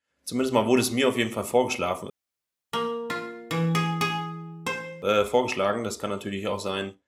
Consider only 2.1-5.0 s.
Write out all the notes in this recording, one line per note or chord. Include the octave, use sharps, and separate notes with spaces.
A#3
F4
E3
G#4
G#4
C5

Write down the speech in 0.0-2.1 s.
Zumindest mal wurde es mir auf jeden Fall vorgeschlagen.